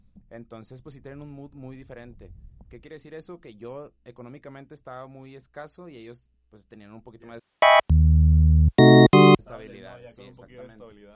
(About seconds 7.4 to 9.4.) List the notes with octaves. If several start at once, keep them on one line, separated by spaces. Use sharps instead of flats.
D#5 E5 G5 G#5 B5 C#6
D#2
C3 A3 D#4 F#4 A#6
D3 G3 F#4 C6 D#6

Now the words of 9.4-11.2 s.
estable, estabilidad. ¿no? Ya sí, con un poquito de estabilidad.